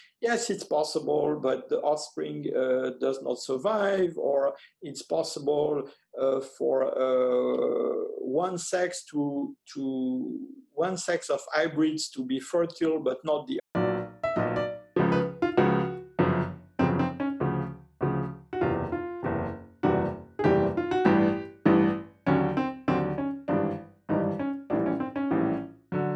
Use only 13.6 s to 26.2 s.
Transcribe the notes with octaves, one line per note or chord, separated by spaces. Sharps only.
B1 A#2 F#3 D5
E5
B1 A#2 F#3 D#5
D5
C#2 C#3 F3
B4
F4
C#2 C#3 F3 F#4
G1 F#2 C#3 F3
G1 F#2 C#3 F3 C4
C4
C#4
D2 C#3 F3
D2 C#3 F3
F#4
F#1 E2 C3 F4
F4
F#1 E2 C3
F#1 E2 C3 E3 G3 F#4
G#4
F#1 E2 C3 E3 G3 G4
F4
F#4
A1 G2 E3 G3 G4
A1 G2 E3 G3
D#2 D3 F#3 C#4
C4
D#2 D3 F#3 C4
C#4
G#1 G2 E3 G3 D4
G#1 G2 E3 G3 D#4
C#4
A#1 A2 E3 G3 D4
C#4
C4
C#4
A#1 A2 E3 G3
D3 F#3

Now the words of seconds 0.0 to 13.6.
yes, it's possible, but the offspring uh, does not survive, or it's possible uh, for uh, one sex to to one sex of hybrids to be fertile but not the